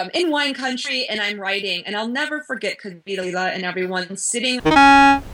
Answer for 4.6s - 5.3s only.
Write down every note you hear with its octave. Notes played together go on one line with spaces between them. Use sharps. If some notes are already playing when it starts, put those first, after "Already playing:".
D#3
D#4
C#4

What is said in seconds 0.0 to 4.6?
I'm in wine country and I'm writing and I'll never forget Kavita and everyone sitting